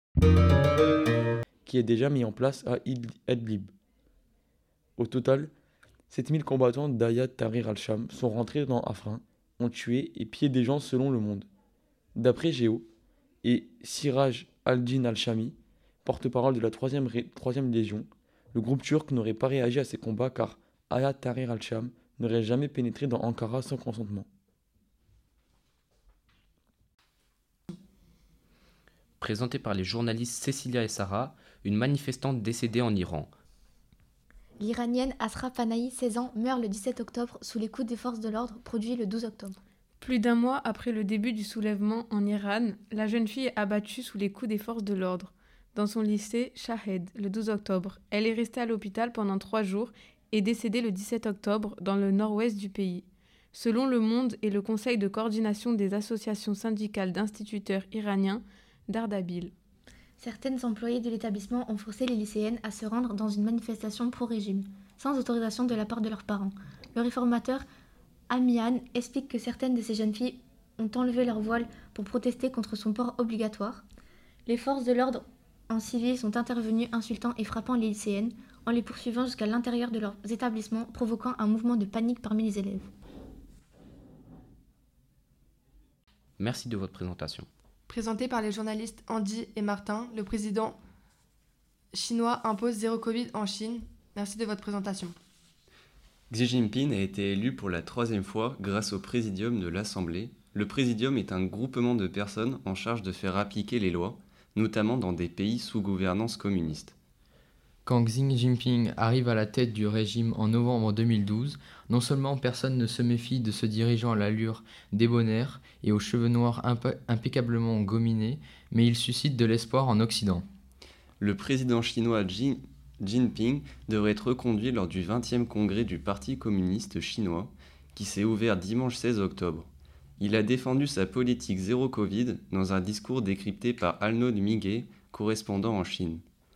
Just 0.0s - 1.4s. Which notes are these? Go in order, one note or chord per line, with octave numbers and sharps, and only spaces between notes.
E2
F2 D#3
D3
C#3
D3
D#3
A#2